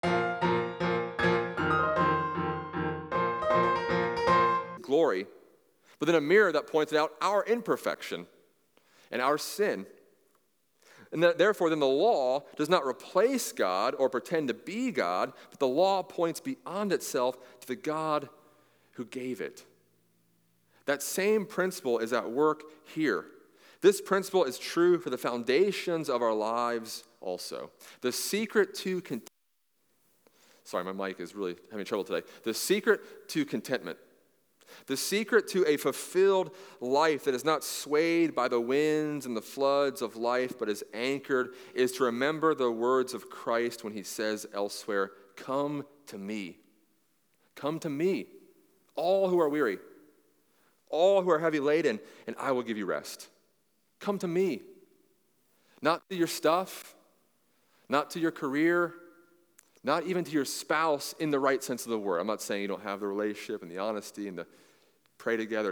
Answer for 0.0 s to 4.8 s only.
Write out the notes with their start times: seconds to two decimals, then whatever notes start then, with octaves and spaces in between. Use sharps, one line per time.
0.03 A#2 F3 F5
0.41 A#2 F3 A#5
0.80 A#2 F3
1.19 A#2 F3 G#6
1.57 F2 D#3 F6
1.70 D#6
1.79 C5
1.83 D#5
1.96 F2 D#3 C5
2.35 F2 D#3
2.73 F2 D#3
3.12 A#2 F3 C5
3.42 D#5
3.50 A#2 C5
3.55 F3
3.63 C5
3.76 A#4
3.89 A#2 F3
4.17 A#4
4.27 A#2 F3 C5